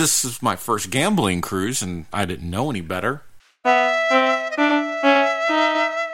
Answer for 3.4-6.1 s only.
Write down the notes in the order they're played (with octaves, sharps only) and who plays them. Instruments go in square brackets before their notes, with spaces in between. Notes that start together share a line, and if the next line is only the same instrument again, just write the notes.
[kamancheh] B3 [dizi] E5
[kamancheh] C4
[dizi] D#5
[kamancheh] D4 [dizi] E5
[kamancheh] C#4
D#4